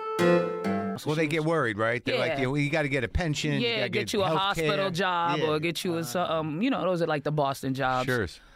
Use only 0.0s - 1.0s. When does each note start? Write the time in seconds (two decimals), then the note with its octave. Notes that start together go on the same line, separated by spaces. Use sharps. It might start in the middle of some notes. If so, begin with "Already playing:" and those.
Already playing: A4
0.19 F3 B3
0.64 G2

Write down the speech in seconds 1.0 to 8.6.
So well, they was- get worried, right? They're like, Yeah. you, know, you got to get a pension. you yeah, gotta get, you a hospital care." job Yeah. or get you a um, you know, those are like the Boston jobs. Sure.